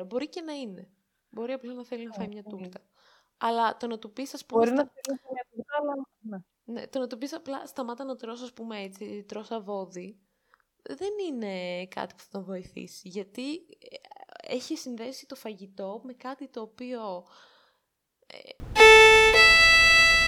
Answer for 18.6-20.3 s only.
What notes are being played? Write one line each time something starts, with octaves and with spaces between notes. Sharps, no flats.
A4
E5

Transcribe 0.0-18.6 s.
Μπορεί και να είναι. Μπορεί απλά να θέλει να φάει μια τούρτα. Αλλά το να του πεις, ας πούμε, Μπορεί στα- να θέλει μια τουρκά, αλλά. Ναι. ναι, το να του πεις απλά σταμάτα να τρως, ας πούμε έτσι, τρως αβόδι, δεν είναι κάτι που θα τον βοηθήσει. Γιατί ε, έχει συνδέσει το φαγητό με κάτι το οποίο ε,